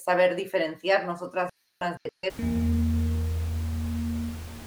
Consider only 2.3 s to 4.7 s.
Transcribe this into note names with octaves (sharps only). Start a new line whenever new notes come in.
E2 A#3